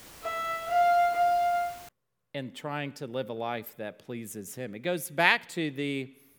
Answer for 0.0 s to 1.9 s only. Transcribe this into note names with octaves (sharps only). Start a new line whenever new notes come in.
E5
F5
F5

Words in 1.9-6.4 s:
and trying to live a life that pleases Him. It goes back to the